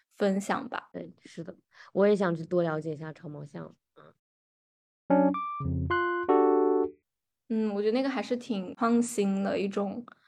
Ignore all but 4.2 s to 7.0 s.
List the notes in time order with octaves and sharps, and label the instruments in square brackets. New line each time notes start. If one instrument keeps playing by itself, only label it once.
[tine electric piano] F#3 C#4 D4
D6
F2 C#3
F4 C6 F#6
D4 F#4 G4 A4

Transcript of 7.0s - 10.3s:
嗯，我觉得那个还是挺创新的一种